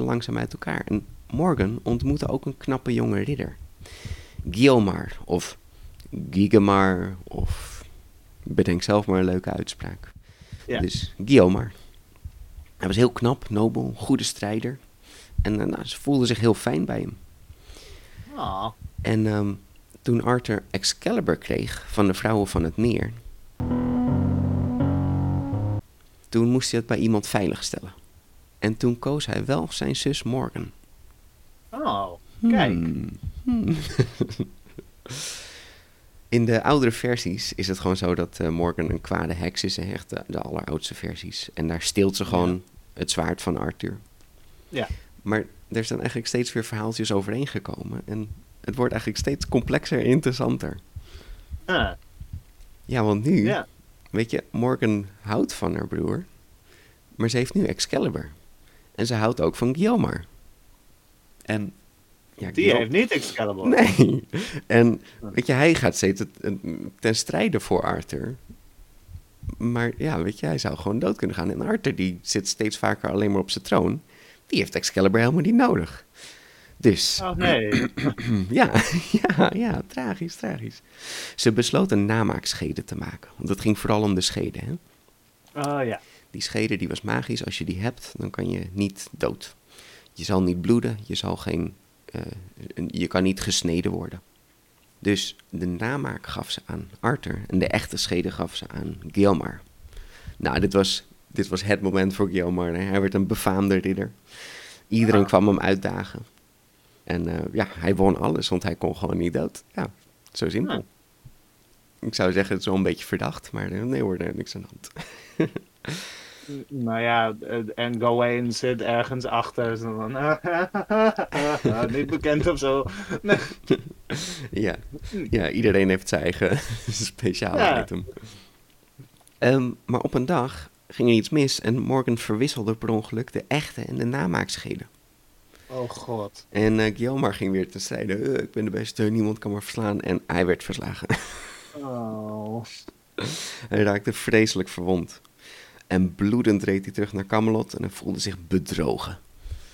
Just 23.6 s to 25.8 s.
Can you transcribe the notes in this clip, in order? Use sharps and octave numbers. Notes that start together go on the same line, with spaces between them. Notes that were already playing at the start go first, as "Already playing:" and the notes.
Already playing: E2 B2
B3
F#2 C#3
F#2 C#3 C#4
G#2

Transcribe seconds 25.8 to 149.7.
toen moest hij het bij iemand veiligstellen. En toen koos hij wel zijn zus Morgan. Oh. Kijk. Hmm. Hmm. In de oudere versies is het gewoon zo dat eh, Morgan een kwade heks is, hè, echt de, de alleroudste versies. En daar steelt ze gewoon het zwaard van Arthur. Ja. Maar er zijn eigenlijk steeds weer verhaaltjes overeen gekomen. En het wordt eigenlijk steeds complexer en interessanter. Ah, Ja, want nu, ja. weet je, Morgan houdt van haar broer. Maar ze heeft nu Excalibur. En ze houdt ook van Guiomar. En... Ja, Die heeft niet Excalibur. Nee. En weet je, hij gaat steeds ten strijde voor Arthur. Maar ja, weet je, hij zou gewoon dood kunnen gaan. En Arthur, die zit steeds vaker alleen maar op zijn troon. Die heeft Excalibur helemaal niet nodig. Dus, Oh nee. ja, ja, ja, tragisch, tragisch. Ze besloot een namaakschede te maken. Want het ging vooral om de schede, hè. Oh ja. Die schede die was magisch. Als je die hebt, dan kan je niet dood. Je zal niet bloeden. Je, zal geen, een- je kan niet gesneden worden. Dus de namaak gaf ze aan Arthur. En de echte schede gaf ze aan Guiomar. Nou, dit was, dit was het moment voor Guiomar. hè. Hij werd een befaamde ridder. Iedereen Ja. kwam hem uitdagen. En eh, ja, hij won alles, want hij kon gewoon niet dood. Ja, zo simpel. Ja. Ik zou zeggen, het is wel een beetje verdacht, maar eh, nee hoor, er is niks aan de hand. Nou ja, eh, en Gawain zit ergens achter. Zo van, niet bekend of zo. Nee. Ja, ja iedereen heeft zijn eigen speciale Ja. item. Ehm, maar op een dag ging er iets mis en Morgan verwisselde per ongeluk de echte en de namaakscheden. Oh god. En eh Guiomar ging weer te strijden. "Eh, ik ben de beste, niemand kan me verslaan. En hij werd verslagen. Oh. hij raakte vreselijk verwond. En bloedend reed hij terug naar Camelot en hij voelde zich bedrogen.